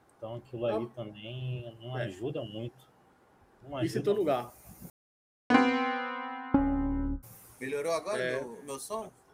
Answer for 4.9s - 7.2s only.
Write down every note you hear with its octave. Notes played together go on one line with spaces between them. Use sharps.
B3 C4
D1 C#4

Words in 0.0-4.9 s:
Então aquilo ali ah. também não é. ajuda muito. Não ajuda Isso em todo lugar.